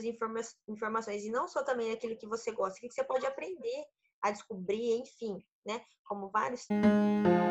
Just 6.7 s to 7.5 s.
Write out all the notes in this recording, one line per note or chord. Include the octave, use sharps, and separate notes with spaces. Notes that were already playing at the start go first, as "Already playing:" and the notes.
Already playing: G#3
G#3
F3